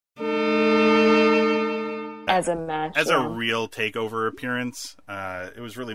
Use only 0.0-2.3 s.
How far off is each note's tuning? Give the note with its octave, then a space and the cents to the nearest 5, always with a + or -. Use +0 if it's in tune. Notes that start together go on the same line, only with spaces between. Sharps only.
A3 -30 D#4 -30 A4 +30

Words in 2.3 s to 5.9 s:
as a match, as yeah. a real takeover appearance. Uh, it was really